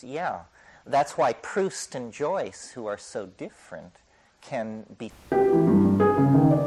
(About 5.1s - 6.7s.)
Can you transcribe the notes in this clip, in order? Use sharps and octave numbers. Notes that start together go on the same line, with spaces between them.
G4
E3
G2
G2
G#4
C#3
D#3
D5